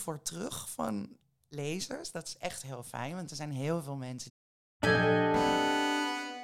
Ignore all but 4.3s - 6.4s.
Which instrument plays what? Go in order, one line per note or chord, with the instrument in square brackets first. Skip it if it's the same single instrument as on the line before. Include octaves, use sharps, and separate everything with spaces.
[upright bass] A#2 F3 [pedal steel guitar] D4 D#5 [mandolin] G4 A4 G#5
[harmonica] B3 [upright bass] C4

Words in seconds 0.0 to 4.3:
voor terug van lezers. Dat is echt heel fijn, want er zijn heel veel mensen